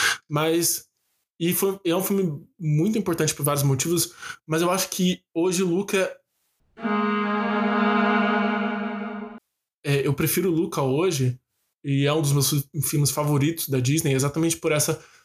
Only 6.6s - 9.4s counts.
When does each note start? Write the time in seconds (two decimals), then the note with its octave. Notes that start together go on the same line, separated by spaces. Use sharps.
6.80 G#3 A#3